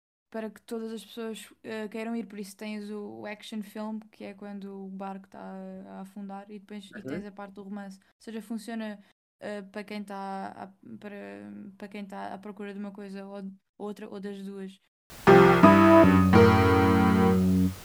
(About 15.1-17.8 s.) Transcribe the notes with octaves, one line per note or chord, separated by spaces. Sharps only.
C2 F3 G4
G2 E4 D#6
F#2
A2 A#4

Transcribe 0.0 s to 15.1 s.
para que todas as pessoas eh, queiram ir. Por isso tens o, o action film, que é quando o barco está a, a afundar, e depois e tens a parte do romance. Ou seja, funciona eh, para quem está para, para quem está à procura de uma coisa ou outra ou das duas.